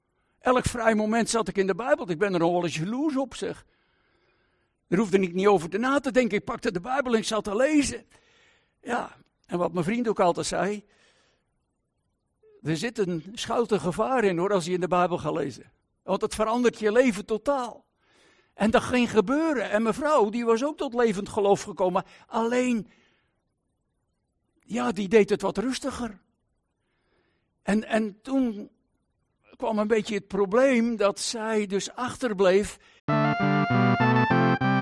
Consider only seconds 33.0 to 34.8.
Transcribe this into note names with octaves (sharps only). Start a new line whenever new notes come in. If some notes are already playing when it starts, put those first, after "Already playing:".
D3 A3 E5
F5
D3 G3
B2 G3
B2 A3 A5
A5
C3 F3 A3 G5
C3 G3 G5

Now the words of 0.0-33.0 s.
Elk vrij moment zat ik in de Bijbel. Ik ben er nog wel eens jaloers op, zeg. Daar hoefde ik niet over te na te denken. Ik pakte de Bijbel en ik zat te lezen. Ja, en wat mijn vriend ook altijd zei. Er zit een schuilte gevaar in hoor, als je in de Bijbel gaat lezen. Want het verandert je leven totaal. En dat ging gebeuren. En mijn vrouw, die was ook tot levend geloof gekomen. Alleen, ja, die deed het wat rustiger. En, en toen kwam een beetje het probleem dat zij dus achterbleef